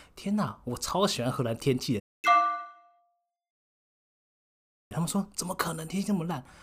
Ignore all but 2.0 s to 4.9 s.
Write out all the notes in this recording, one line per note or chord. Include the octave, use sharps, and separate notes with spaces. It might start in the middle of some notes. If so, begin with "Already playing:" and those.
F5 D6 F#6 C7 E7